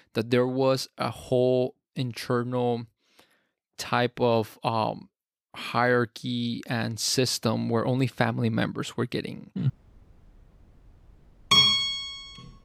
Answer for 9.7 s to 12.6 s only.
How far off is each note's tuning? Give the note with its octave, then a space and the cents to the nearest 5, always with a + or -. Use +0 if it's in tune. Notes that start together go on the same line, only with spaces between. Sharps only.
C#6 -10